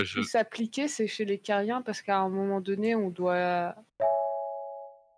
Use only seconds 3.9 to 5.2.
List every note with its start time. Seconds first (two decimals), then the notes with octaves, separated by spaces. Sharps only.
4.00 C#5 E5 G#5